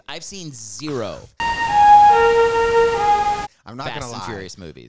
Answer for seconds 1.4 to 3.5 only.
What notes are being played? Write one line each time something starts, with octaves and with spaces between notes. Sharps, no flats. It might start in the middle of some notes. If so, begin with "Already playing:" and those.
Already playing: A#5
G#5
A#4
A#4
G#4